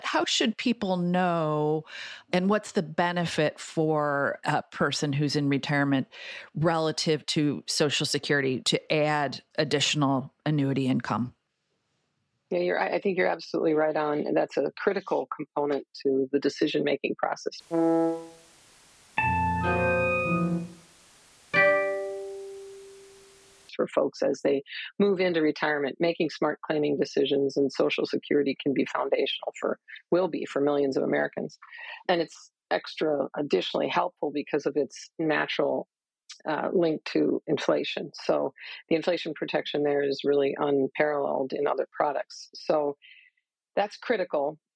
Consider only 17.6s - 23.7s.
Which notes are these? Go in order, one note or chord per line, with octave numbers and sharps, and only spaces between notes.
E3
F2 A#2 A5
F#3 A#3 C5 D#6
E3 F3
G4 D5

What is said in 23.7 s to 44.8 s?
for folks as they move into retirement. Making smart claiming decisions and Social Security can be foundational for, will be for millions of Americans, and it's extra additionally helpful because of its natural uh, link to inflation. So the inflation protection there is really unparalleled in other products. So that's critical.